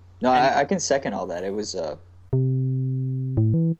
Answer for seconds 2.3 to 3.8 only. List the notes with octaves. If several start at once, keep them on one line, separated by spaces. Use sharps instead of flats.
C3
A2
E3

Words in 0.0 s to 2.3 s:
No, I, I can second all that. It was uh,